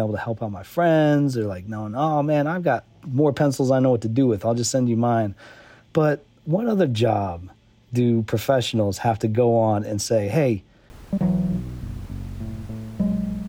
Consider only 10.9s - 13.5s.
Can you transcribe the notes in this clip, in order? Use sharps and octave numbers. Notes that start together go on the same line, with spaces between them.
G3
B1 E3 F#3
B1
F#1
F#1
A2
A2
A#1 F#3 G#3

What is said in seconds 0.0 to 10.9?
able to help out my friends. They're like, no, no, oh man, I've got more pencils I know what to do with. I'll just send you mine. But what other job do professionals have to go on and say, hey,